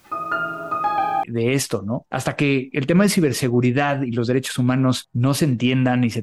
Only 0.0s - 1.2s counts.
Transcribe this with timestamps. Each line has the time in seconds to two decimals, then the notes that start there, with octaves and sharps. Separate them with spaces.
0.11 D#6
0.31 F6
0.71 D#6
0.84 G#5
0.98 G5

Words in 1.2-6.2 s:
esto, ¿no? Hasta que el tema de ciberseguridad y los derechos humanos no se entiendan y se